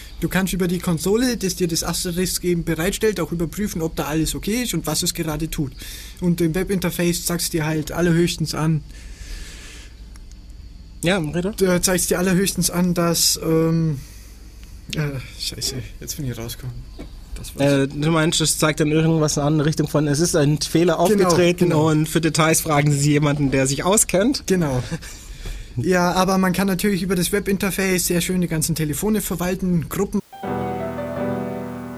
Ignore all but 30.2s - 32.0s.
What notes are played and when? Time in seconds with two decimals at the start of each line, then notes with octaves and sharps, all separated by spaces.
30.33 G5
30.43 E2 B2 G3 F#5
30.61 F#5
30.80 E5
30.98 D5
31.16 E2 B2 G3 D5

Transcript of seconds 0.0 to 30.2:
Du kannst über die Konsole, das dir das Asterisk eben bereitstellt, auch überprüfen, ob da alles okay ist und was es gerade tut. Und im Webinterface sagst dir halt allerhöchstens an, Ja, Reda? da zeigst dir allerhöchstens an, dass ähm, äh, Scheiße, jetzt bin ich rausgekommen. Äh, du meinst, es zeigt dann irgendwas an in Richtung von, es ist ein Fehler aufgetreten genau. und für Details fragen Sie jemanden, der sich auskennt. Genau. Ja, aber man kann natürlich über das Webinterface sehr schön die ganzen Telefone verwalten, Gruppen